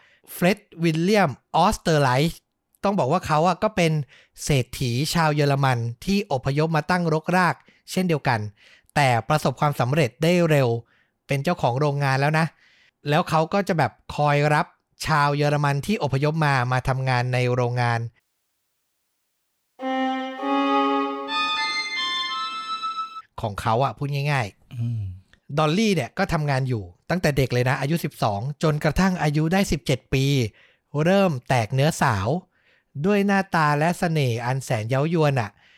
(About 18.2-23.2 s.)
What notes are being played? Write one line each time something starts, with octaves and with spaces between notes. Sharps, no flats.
C4
C#4 G#4
A5 D#6
C7
C6 A6
E6